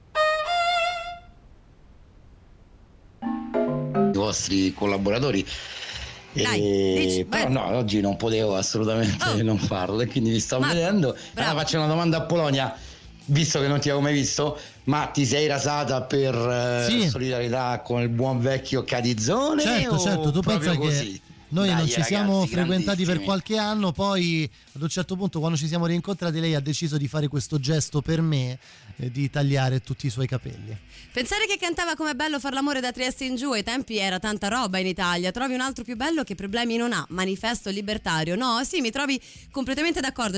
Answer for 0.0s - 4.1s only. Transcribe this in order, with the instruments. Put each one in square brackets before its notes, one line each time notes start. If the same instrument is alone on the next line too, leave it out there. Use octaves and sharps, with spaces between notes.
[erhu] D#5
F5
[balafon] A#3 C4 D#4
B3 F4 G#4 C#5 D#5 E5
D3
G#3 G4 C#5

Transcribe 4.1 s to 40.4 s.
vostri collaboratori. Dai, E- dici, però no, oggi non potevo assolutamente Oh. non farlo e quindi vi sto Marco, vedendo. Allora faccio una domanda a Polonia, visto che non ti avevo mai visto, ma ti sei rasata per eh, Sì. solidarietà con il buon vecchio Catizzone? Certo, o certo, tu proprio pensa così? che noi Dai, non ci siamo ragazzi, frequentati per qualche anno, poi ad un certo punto quando ci siamo rincontrati lei ha deciso di fare questo gesto per me, eh, di tagliare tutti i suoi capelli. Pensare che cantava come bello far l'amore da Trieste in giù ai tempi era tanta roba in Italia. Trovi un altro più bello che problemi non ha. Manifesto libertario. No, sì, mi trovi completamente d'accordo.